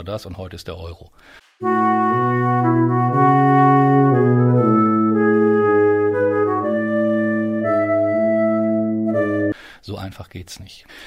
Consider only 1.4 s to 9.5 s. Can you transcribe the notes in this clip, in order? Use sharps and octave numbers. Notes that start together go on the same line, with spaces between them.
A2 F#4
B2
E4
F#4
C#3 F#4
B2 G#4
A4
B4
A4
A2
G#4
G#2
G#2 B4
G#4
F#4
A2 D5
G#2 E5
E5
A2
E5
G#2 D5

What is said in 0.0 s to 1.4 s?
war das und heute ist der Euro.